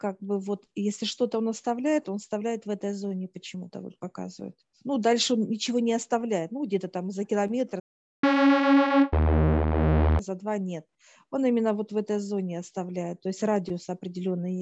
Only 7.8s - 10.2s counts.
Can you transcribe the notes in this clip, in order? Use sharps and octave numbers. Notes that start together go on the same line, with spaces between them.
C#4
D#2